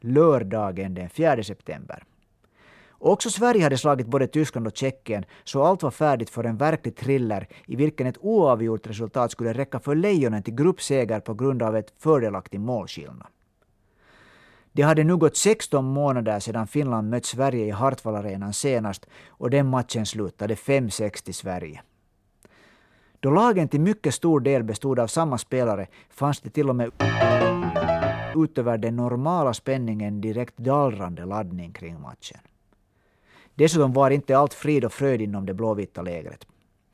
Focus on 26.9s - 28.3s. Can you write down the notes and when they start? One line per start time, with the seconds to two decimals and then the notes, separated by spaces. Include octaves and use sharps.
27.00 A1
27.21 A#2 E5
27.30 D#5
27.41 F3 C#5
27.62 E2
27.76 D5
27.82 E2
27.88 E5
28.02 A1 E5